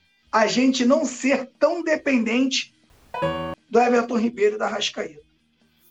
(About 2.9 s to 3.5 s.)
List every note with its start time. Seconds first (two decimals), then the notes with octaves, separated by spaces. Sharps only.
3.14 B4
3.22 E2 C#5